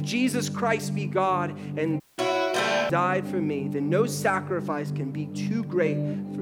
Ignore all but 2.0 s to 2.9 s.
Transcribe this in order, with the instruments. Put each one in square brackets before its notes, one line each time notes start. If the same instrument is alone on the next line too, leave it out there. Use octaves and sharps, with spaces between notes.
[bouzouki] E4 C#5 [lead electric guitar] F#4
[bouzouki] D3 G3 A3 [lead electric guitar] A#3 C5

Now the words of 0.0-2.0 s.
Jesus Christ be God and